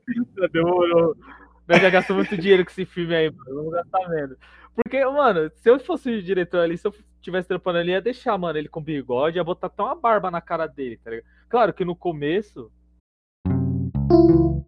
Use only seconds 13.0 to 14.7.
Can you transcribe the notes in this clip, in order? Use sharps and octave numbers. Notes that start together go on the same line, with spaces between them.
F#2 C3
C#2
E4 F4
C#2 E3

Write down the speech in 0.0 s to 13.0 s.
Demorou. Nós já gastamos muito dinheiro com esse filme aí, mano. Vamos gastar menos. Porque, mano, se eu fosse o diretor ali, se eu tivesse trampando ali, ia deixar, mano, ele com bigode, ia botar até uma barba na cara dele, tá ligado? Claro que no começo,